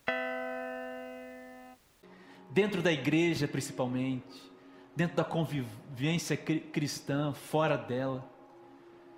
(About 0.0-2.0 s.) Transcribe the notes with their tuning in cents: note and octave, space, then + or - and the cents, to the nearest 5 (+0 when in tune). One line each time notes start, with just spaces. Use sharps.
B3 +45 E5 +5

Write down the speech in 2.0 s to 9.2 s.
dentro da igreja principalmente, dentro da convivência cristã, fora dela.